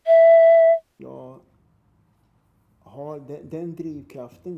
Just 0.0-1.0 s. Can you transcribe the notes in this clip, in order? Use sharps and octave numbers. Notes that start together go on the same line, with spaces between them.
E5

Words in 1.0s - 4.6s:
jag har den, den drivkraften